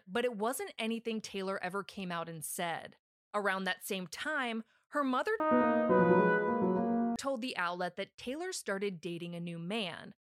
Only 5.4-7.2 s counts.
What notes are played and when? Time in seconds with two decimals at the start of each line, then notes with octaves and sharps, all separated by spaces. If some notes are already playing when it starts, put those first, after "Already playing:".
Already playing: D#4
5.51 B3
5.61 A#3
5.89 F#3 B4
5.99 F3
6.09 F#3
6.18 G#3
6.47 A#3
6.62 F#3
6.76 A#3